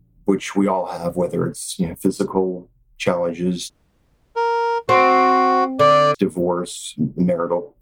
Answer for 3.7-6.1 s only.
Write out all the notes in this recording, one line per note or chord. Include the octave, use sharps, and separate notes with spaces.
A#4
C4 F#4
D3 D5